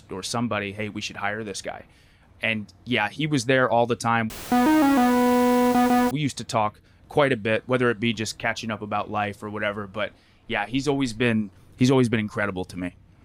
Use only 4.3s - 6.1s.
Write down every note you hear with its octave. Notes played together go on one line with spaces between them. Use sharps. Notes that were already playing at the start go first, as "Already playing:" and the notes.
B3
D#4
C#4
B3
B3
B3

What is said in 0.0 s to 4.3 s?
or somebody, hey, we should hire this guy. And yeah, he was there all the time.